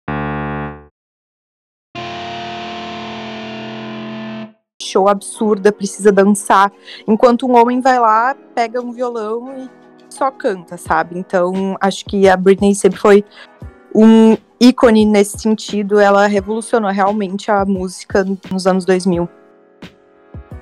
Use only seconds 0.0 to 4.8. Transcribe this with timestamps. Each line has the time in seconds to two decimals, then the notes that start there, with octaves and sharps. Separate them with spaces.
0.08 D2
1.95 A3 F4